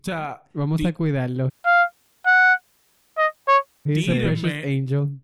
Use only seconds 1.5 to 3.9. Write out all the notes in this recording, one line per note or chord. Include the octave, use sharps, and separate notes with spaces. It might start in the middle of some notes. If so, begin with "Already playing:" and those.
F5
F#5
D#5
C#5